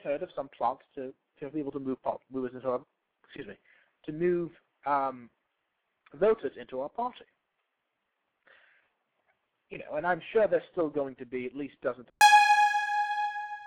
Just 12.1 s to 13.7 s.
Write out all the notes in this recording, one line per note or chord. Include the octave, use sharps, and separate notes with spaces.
G#5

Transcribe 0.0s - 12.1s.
heard of some plots to to be able to move into our, excuse me, to move um, voters into our party. You know, and I'm sure there's still going to be at least dozens